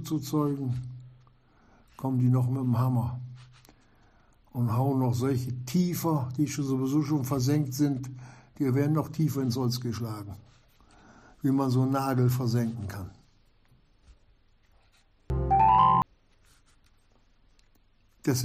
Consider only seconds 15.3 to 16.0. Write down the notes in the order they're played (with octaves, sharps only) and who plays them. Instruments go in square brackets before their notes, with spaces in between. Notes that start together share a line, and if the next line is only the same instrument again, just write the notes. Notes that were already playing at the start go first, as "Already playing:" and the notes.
Already playing: [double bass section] C2 C3 F3
[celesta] G5
A5
B5
C6